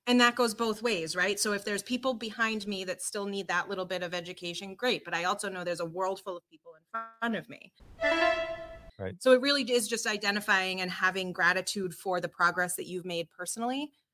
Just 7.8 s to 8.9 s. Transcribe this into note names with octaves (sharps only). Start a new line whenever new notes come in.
D4 E5
E4
F4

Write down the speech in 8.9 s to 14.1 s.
Right. So it really is just identifying and having gratitude for the progress that you've made personally